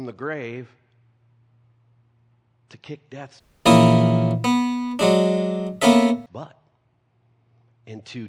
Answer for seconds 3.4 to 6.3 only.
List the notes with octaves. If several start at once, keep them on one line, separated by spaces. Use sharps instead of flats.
A#1 E3 A#3 C#4 E4 D#6
B3
F#3 G#3 D4
A#3 B3 C#4 A4 E5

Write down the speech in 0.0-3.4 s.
the grave to kick death's